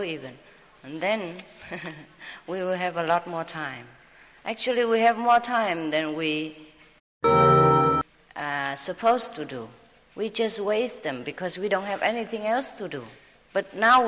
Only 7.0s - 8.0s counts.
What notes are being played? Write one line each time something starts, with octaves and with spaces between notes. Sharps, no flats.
D#2 C#3 E3 A#4 G5 E6